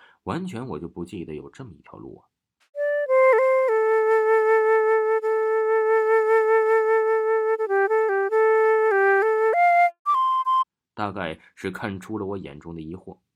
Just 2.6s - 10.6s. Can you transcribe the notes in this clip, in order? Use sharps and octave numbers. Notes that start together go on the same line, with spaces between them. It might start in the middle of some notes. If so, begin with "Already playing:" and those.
D5
C5
A4
C5
A4
A4
A4
G4
A4
G4
A4
G4
A4
F5
D6
C6
C6